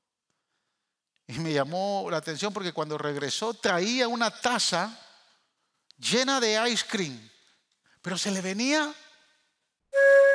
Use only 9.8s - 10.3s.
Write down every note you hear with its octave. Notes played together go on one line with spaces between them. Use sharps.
C#5